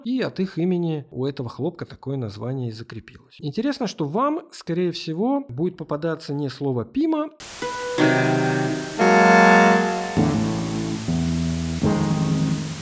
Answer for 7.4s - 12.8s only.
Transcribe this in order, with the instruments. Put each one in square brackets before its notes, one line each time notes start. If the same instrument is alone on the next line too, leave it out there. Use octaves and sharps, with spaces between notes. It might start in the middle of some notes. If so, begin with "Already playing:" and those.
[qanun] B4
C3 D#3 F#3
[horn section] F#3 G#3 A#3 A5
[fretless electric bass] E2 A2 D3
A1 A2
E2
A1 F2 D#3 G#3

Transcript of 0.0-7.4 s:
и от их имени у этого хлопка такое название и закрепилось. Интересно, что вам, скорее всего, будет попадаться не слово Пима,